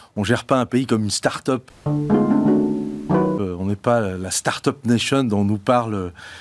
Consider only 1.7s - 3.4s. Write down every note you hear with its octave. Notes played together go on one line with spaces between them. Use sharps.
D3
G#3 A3 B3 D#4 F4
A3 C4 D4
D#3 A3 C#4 D4 F#4
D#3 F#3 E4 F4 B4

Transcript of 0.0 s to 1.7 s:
on gère pas un pays comme une start-up.